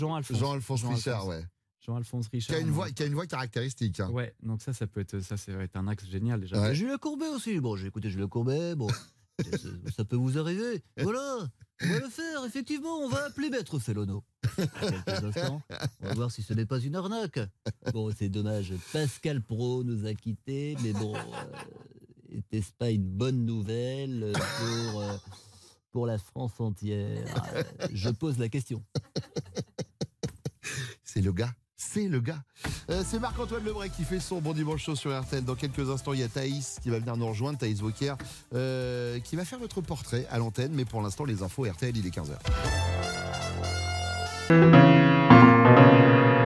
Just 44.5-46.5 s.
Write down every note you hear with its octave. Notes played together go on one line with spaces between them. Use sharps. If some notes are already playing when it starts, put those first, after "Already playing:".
Already playing: E3
E3
C#3
A#2
A#2
B2
C#3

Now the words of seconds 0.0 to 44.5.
Jean-Alphonse. Jean-Alphonse Richard, ouais. Jean-Alphonse Qui Richard. a une voix, qui a une voix caractéristique. hein. Ouais, donc ça, ça peut être, ça, ça va être un axe génial déjà. Ouais. Julien Courbet aussi. Bon, j'ai écouté Julien Courbet. Bon, ça, peut vous arriver. Voilà, on va le faire. Effectivement, on va appeler Maître Félono. Dans quelques instants, on va voir si ce n'est pas une arnaque. Bon, c'est dommage. Pascal Pro nous a quittés, mais bon, euh, était-ce pas une bonne nouvelle pour, euh, la France entière? Euh, Je pose la question. C'est le gars. C'est le gars. Euh, c'est Marc-Antoine Lebray qui fait son bon dimanche chaud sur RTL. Dans quelques instants, il y a Thaïs qui va venir nous rejoindre, Thaïs Vauquier, euh, qui va faire votre portrait à l'antenne. Mais pour l'instant, les infos RTL, il est 15h.